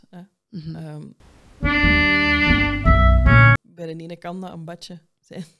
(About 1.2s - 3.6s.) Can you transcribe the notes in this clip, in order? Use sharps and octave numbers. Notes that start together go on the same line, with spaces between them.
C4 D4 D#4
D#2 G3
G1 C4
B1 F#2 E5
A#2 D3 C#4